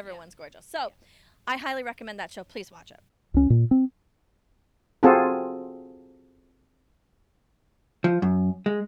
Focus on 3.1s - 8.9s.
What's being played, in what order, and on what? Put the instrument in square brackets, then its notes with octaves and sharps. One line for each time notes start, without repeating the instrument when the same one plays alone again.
[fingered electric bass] C#2 C#4
A#2
C4
[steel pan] C4 F4 F#4 G#4 A4
[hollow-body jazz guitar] F3
F#2
G#3